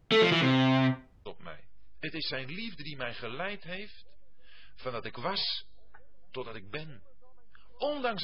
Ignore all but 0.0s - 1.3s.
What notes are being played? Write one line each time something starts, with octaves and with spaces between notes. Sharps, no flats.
A3
F3
E3
C3